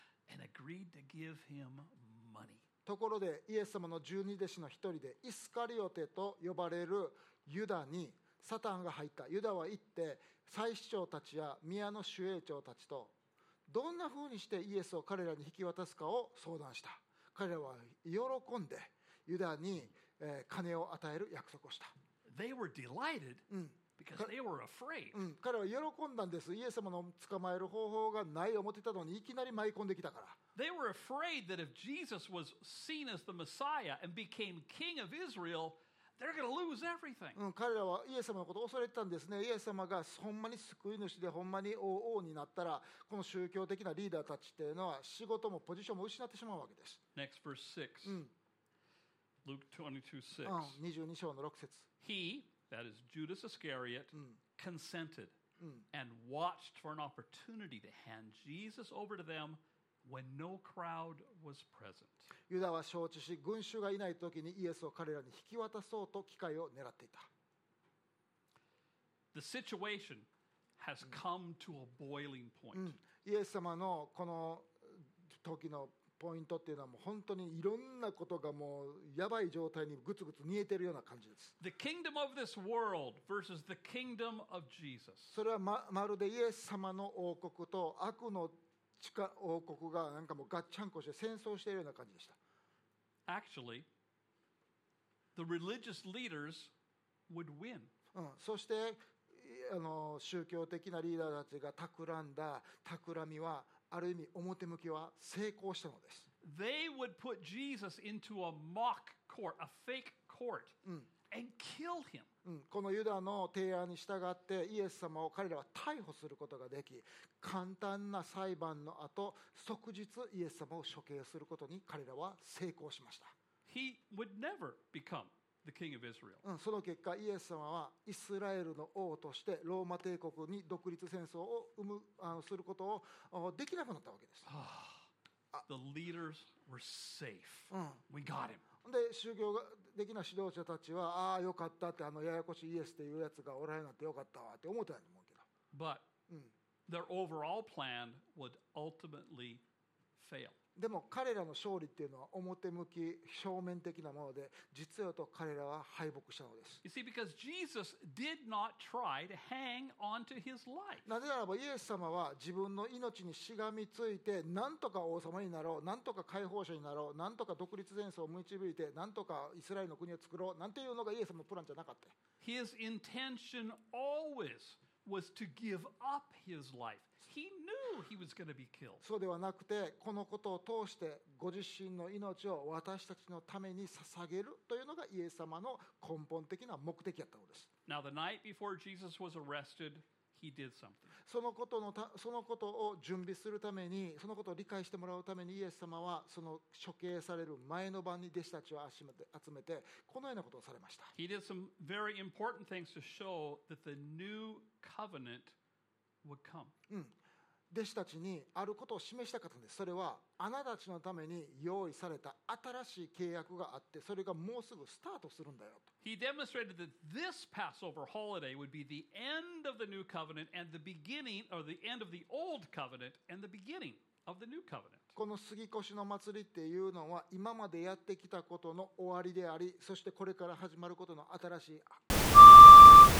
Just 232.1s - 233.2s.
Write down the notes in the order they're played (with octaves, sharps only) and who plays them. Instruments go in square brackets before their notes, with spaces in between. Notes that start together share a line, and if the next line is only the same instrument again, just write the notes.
[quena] D6